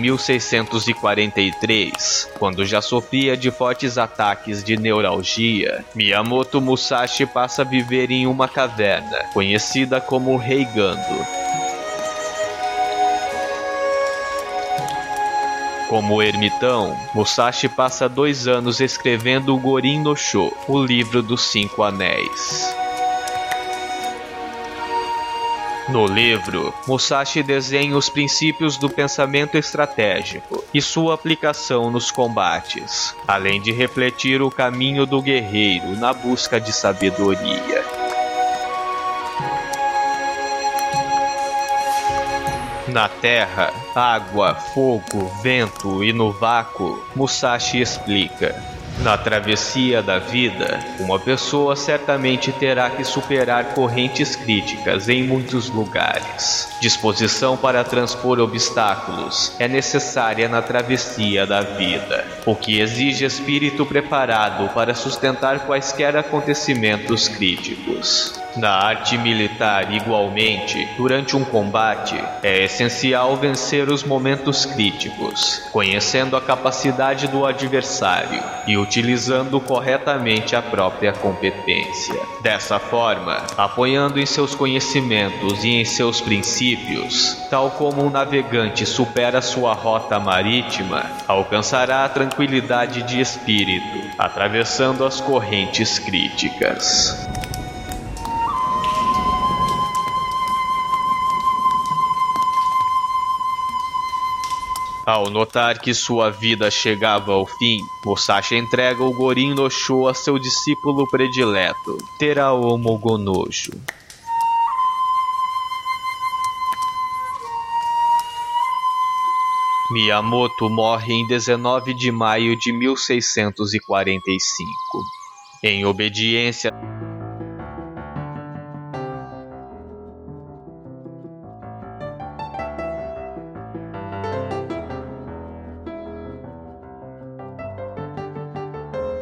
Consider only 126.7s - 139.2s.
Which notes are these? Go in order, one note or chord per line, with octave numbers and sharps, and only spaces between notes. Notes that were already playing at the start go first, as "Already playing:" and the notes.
Already playing: A1
A2
E3
A1
E3
D2
E3
D2
D3
D3
D3
D3
C3 G4
C2
C3
C2
E1
E1
E1
D3
C2
E3
C3
E3
E3
A1
A1
A1
D3 D5
D2 G5
D3 A5
G5
D2 E5
E3 E5
C2
C2
E3
A1
E3
G2
G2
A4
C3 C5
E3 G4
E1 E4
C3 G4
E1
E2
E1
E1
E1 E4
E1
C3
E2
C2
C2
C3
C3
G2 G4
G1 E5
G2 C5
D3 A4
D3 G4
D3 A4
D3 G4
D2 A4
E1 C5